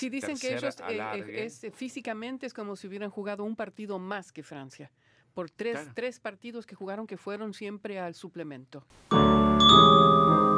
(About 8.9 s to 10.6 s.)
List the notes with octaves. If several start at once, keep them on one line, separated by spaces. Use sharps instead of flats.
D2 D3 F#3 A3 D6
D6
C3 E3 G#3 C#4 D#6
D#3 G#3 C4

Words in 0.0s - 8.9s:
Sí, dicen que ellos eh, eh, es, físicamente es como si hubieran jugado un partido más que Francia. Por tres, Claro. tres partidos que jugaron que fueron siempre al suplemento.